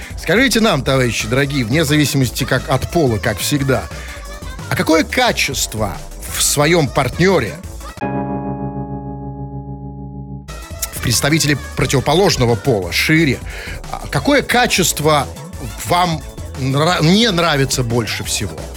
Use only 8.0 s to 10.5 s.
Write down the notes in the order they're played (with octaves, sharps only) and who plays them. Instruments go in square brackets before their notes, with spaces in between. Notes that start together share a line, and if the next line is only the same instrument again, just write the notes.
[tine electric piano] C2 C#3 G3 G#5